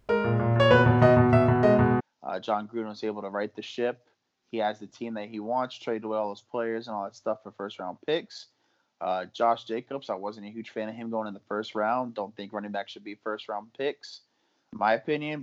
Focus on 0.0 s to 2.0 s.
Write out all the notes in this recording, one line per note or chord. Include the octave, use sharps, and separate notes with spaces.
G#3 A#4
A#2
A#2
A#2 C#5
B2 B4
B2
B2 D#5
B2
B2 E5
B2
G#3 D#5
B2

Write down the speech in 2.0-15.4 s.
uh, Jon Gruden was able to right the ship. He has the team that he wants, trade away all those players and all that stuff for first round picks. Uh, Josh Jacobs, I wasn't a huge fan of him going in the first round. Don't think running back should be first round picks, my opinion.